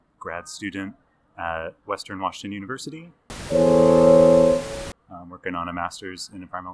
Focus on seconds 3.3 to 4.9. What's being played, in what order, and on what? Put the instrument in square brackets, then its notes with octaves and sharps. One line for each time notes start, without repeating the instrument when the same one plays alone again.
[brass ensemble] E2 G#4 A4 C5 C#5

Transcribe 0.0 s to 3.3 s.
grad student at Western Washington University,